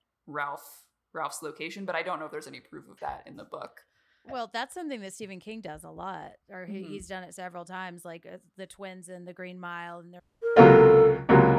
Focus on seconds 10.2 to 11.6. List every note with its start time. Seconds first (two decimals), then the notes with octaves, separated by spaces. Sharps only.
10.42 A#4
10.56 C#2 C3 F#3 A#3 F4 A4
11.29 C#2 C3 F#3 A#3 F4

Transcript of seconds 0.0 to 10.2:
Ralph Ralph's location. But I don't know if there's any proof of that in the book. well that's something that stephen king does a lot or he, Mhm. he's done it several times like uh, the twins in the green mile and there